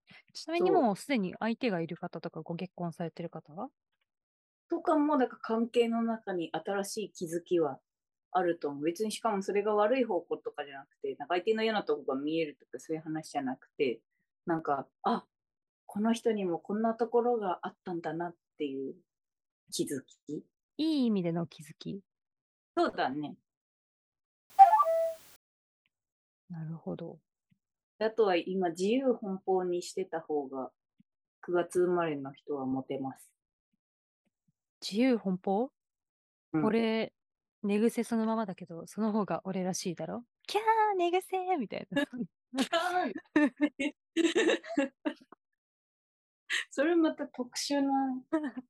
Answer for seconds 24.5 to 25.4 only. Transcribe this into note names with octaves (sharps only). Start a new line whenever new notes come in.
G5
F5
A5
D6
E5